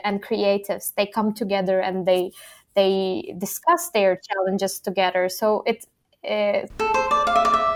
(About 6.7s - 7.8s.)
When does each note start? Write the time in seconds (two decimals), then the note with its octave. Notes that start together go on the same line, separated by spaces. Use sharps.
6.79 A4
6.94 C5
7.11 D5
7.27 F5
7.36 E5
7.45 D5
7.54 E5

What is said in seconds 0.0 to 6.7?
and creatives. They come together and they they discuss their challenges together. So it's uh,